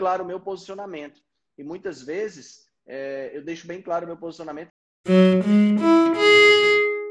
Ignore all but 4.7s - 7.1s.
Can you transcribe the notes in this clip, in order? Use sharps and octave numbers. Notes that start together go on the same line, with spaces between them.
F#3
G#3
E4
G#4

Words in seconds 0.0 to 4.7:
claro o meu posicionamento. E muitas vezes é, eu deixo bem claro o meu posicionamento